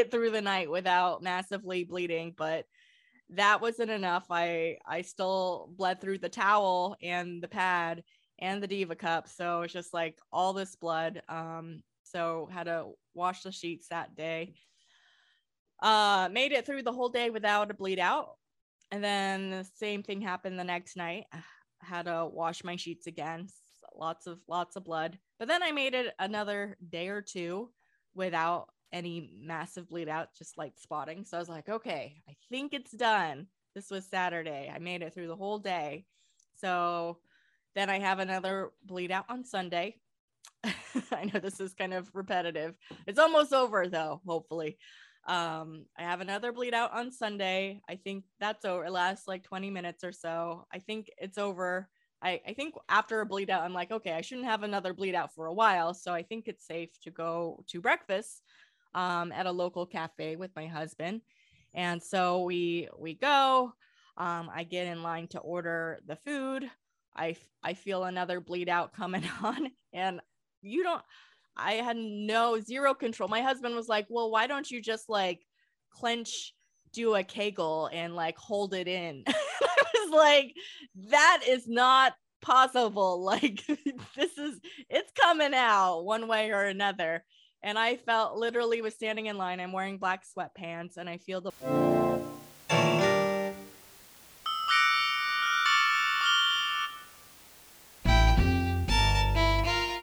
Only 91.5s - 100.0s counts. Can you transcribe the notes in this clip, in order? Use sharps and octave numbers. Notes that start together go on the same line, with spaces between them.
F2 A#2 D3 C4 C5 E5
A#2 D#3 E3 A3 C#4 A5
G3 D4 A#4
D#6 E6
D6 E6 F#6 A#6 C#7 D7
F6 F#6
C#6 D6 F6 A6 C#7 F#7
D6 F6 G7
A1 D4 E4 G5
F2 C4 G4
G1 A#4 A5
E4
F4 A#4